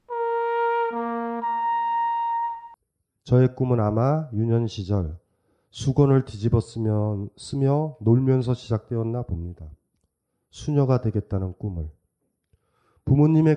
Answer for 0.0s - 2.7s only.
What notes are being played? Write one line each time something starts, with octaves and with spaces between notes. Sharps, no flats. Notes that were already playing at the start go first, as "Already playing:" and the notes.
A#4
A#3
A#5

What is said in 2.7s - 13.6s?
저의 꿈은 아마 유년 시절 수건을 뒤집어 쓰면, 쓰며 놀면서 시작되었나 봅니다. 수녀가 되겠다는 꿈을. 부모님의